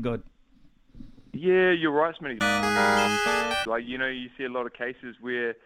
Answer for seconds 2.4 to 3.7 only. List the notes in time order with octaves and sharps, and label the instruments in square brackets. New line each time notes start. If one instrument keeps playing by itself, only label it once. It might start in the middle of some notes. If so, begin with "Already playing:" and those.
[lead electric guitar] G#2 [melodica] A#3 D#6 [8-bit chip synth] D5 [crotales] F#6 B6 D#7
[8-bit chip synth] G#4
[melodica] G3 A#4 F5 [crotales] A#6
[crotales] E7 G7
[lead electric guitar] A#3 A4 [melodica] D5
[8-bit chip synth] G5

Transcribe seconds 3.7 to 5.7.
Like you know, you see a lot of cases where